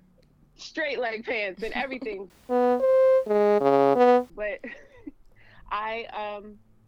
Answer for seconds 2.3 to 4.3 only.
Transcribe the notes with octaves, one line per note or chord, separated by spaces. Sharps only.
B3
C5
G#3
C#3
B3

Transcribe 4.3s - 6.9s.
but I um